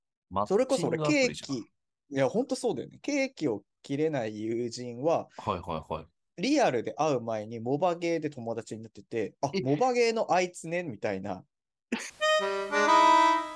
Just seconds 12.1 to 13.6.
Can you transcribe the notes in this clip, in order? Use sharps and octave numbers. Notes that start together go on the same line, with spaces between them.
D#5
G3
G#3 D4
D#4 E4